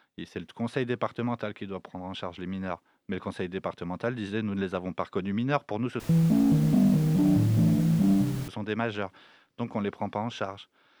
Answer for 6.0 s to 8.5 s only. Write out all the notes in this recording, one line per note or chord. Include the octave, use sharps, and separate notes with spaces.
E3
A3 C#4
D#3
G3 B3
D#3
F#3 B3 D4
A2
E3 A3 D4
E3
G3 B3 D4
C3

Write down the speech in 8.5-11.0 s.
sont des majeurs. Donc on ne les prend pas en charge.